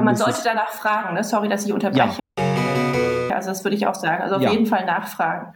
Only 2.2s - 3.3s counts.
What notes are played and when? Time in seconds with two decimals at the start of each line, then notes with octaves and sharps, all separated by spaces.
2.38 F#2 C#3 C#4
2.56 B2 B3
2.65 C#3
2.75 B2 B3
2.93 F2 B2 B3